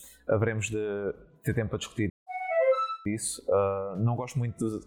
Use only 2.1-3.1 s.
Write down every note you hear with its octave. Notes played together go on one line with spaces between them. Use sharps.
F#5
F#5
E5
C5
E6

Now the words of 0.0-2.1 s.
haveremos de ter tempo para discutir